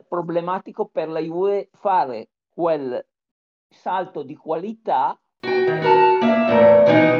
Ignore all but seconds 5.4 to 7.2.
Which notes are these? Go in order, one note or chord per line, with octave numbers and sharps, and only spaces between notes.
F#4 G5
D#3
F#4 A#4 A5
A#3 E5
E2 A2 A3 A#4
B2 D#3 E3 C4 D#4 D#5